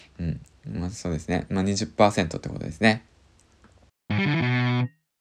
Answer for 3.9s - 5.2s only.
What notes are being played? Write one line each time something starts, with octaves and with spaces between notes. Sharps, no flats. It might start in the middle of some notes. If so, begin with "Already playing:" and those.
G#2
G3
D3
E3
B2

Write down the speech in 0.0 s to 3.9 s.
うん。まあそうですね。まあ20%ってことですね。